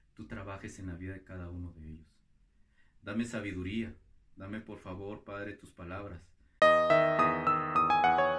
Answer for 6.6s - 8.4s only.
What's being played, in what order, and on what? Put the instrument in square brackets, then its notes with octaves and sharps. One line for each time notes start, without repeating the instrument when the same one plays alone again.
[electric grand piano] E2 D#5
D#3 E5
E2 D#6
D#3 E6
E2 D#6
G#5
E2 F#5
C#5